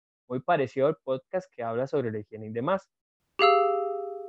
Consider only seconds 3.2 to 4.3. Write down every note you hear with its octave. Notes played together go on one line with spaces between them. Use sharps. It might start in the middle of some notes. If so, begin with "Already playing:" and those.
G4 G#4 F5 E6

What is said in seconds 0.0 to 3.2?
muy parecido al podcast que habla sobre la higiene y demás.